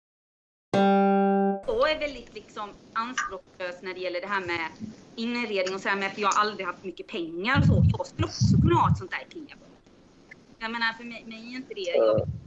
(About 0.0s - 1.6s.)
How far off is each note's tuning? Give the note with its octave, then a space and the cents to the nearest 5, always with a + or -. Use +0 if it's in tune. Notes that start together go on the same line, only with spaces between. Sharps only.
G3 +5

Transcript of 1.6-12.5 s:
jag är väldigt liksom anspråkslös när det gäller det här med inredning och så här med för jag har aldrig haft mycket pengar och så. Jag skulle också kunna ha ett sånt där IKEA. Jag menar för mig, mig är inte det, jag,